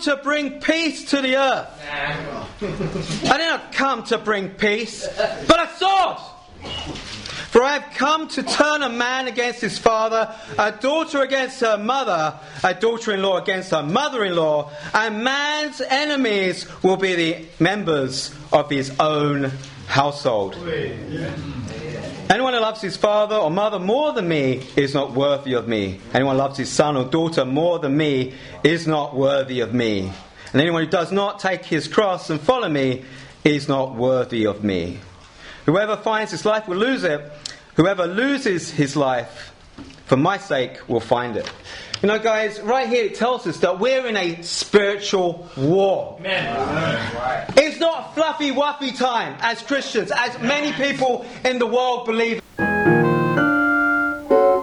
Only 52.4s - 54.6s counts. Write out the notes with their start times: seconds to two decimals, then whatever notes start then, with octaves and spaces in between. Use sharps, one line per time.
52.59 E2 E3 G#3 G#5
52.85 A#2 D#3 F3
53.03 C5
53.37 D4 F5 F#6
54.30 C#4 F#4 A4 C6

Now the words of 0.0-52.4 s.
to bring peace to the earth. I did not come to bring peace, but a sword. For I have come to turn a man against his father, a daughter against her mother, a daughter in law against her mother in law, and man's enemies will be the members of his own household. Anyone who loves his father or mother more than me is not worthy of me. Anyone who loves his son or daughter more than me is not worthy of me. And anyone who does not take his cross and follow me is not worthy of me. Whoever finds his life will lose it. Whoever loses his life for my sake will find it. You know, guys, right here it tells us that we're in a spiritual war. It's not fluffy wuffy time as Christians, as many people in the world believe